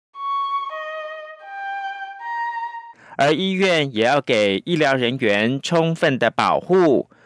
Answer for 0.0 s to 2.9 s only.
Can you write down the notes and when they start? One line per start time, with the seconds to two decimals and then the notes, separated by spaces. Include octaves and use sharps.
0.17 C#6
0.73 D#5
1.45 G5
2.22 A#5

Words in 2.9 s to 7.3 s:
而医院也要给医疗人员充分的保护。